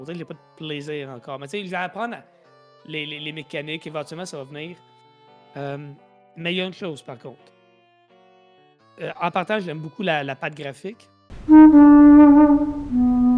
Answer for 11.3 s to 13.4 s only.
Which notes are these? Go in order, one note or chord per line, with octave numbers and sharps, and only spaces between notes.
D#4
D4
B3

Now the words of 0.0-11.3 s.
pas de plaisir encore. Mais tu sais, je vais apprendre les, les- les mécaniques, éventuellement, ça va venir. Euh, mais il y a une chose, par contre. Euh, en partant, j'aime beaucoup la, la patte graphique.